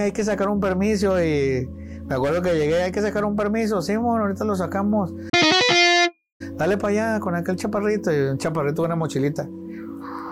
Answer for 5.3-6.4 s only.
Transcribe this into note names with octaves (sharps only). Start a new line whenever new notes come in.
F4
D#4
F#4
B4
F4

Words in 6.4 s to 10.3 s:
Dale para allá con aquel chaparrito. Y un chaparrito con una mochilita.